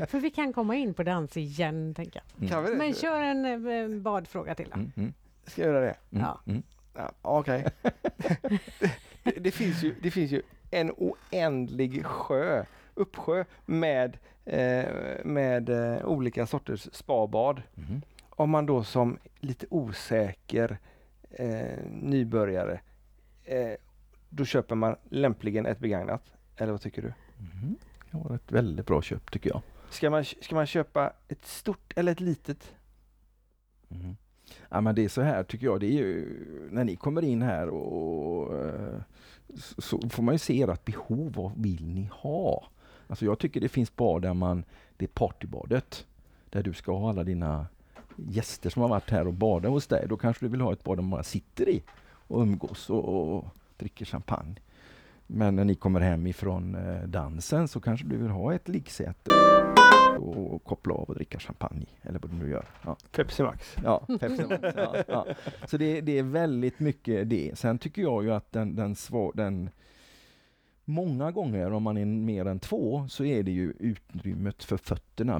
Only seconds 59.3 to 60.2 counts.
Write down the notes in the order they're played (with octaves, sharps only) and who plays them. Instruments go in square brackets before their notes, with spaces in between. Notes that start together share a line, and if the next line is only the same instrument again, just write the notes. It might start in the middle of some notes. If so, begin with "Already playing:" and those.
Already playing: [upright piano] E3 G3 C4 D#4 [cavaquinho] D5
[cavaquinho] B4
C5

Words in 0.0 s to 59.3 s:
För vi kan komma in på dans igen, tänker jag. Mm. Kan vi det? Men kör en badfråga till då. Mm, mm, Ska jag göra det? mm, Ja. mm. Ja, Okej. det, det, finns ju, det finns ju en oändlig sjö, uppsjö med, eh, med eh, olika sorters spabad. Mm. Om man då som lite osäker eh, nybörjare eh, då köper man lämpligen ett begagnat. Eller vad tycker du? Mm. Det var ett väldigt bra köp tycker jag. Ska man, ska man köpa ett stort eller ett litet? Mm. Ja men det är så här tycker jag. Det är ju när ni kommer in här och eh, så så får man ju se ert behov. Vad vill ni ha? Alltså jag tycker det finns bad där man, det är partybadet. Där du ska ha alla dina gäster som har varit här och badat hos dig. Då kanske du vill ha ett bad där man bara sitter i och umgås och, och dricker champagne. Men när ni kommer hem ifrån eh, dansen så kanske du vill ha ett liggsäte